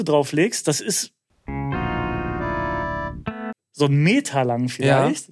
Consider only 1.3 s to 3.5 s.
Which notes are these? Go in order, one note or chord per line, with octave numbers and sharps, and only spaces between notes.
C#2 C#3
D1 A#1 B2 D#4 F4 F#4 C5
E4 D5
A3 B3